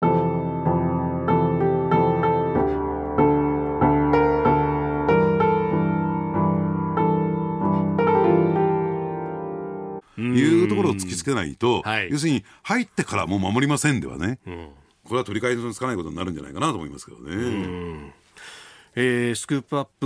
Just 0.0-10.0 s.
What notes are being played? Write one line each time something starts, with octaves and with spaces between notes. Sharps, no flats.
F2 C3 E3 A4
F2 C3 E3
F2 C3 E3 A4
G4
F2 C3 E3 A4
A4
D2 D3 G4
D2 D3 A4
D2 D3 A4
A#4
D2 D3 A4
G2 E3 A#4
A4
G2 E3
G2 E3
G2 E3 A4
G2 E3
A#4
A4
G4
G2 E3 F4
G4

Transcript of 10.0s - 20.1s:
いうところを突きつけないと、はい、要するに入ってからもう守りませんではね、うん、これは取り返しのつかないことになるんじゃないかなと思いますけどね。えー、スクープアッ